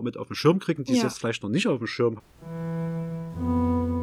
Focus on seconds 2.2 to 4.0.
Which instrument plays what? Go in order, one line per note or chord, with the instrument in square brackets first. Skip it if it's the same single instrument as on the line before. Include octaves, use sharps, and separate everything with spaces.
[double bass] E3
F2 B3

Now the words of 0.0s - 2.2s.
mit auf den Schirm kriegen, die es Ja. jetzt vielleicht noch nicht auf dem Schirm